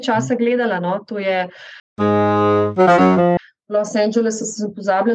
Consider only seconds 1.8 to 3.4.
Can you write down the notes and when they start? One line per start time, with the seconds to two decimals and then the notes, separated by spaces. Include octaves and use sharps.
1.99 G#2 G#3
2.78 F#3
2.88 F3
2.98 F#2 F#3
3.17 F3